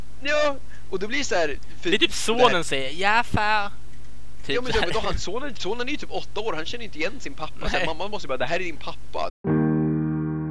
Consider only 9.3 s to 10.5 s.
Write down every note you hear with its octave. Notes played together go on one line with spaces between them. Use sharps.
D#2 D#3 G3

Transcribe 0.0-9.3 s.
Ja, och det blir så här. för- Det är typ sonen här- säger ja far. Typ ja men så då, han, sonen, sonen är ju typ åtta år, han känner inte igen sin pappa. Så här, mamman måste bara, det här är din pappa.